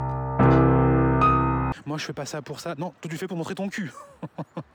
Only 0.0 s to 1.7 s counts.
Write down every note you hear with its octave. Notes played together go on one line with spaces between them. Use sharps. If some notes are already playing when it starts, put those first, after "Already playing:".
Already playing: C2 C3
C2 C3 E3
D#6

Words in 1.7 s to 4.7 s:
Moi, je fais pas ça pour ça. Non, tout tu fais pour montrer ton cul.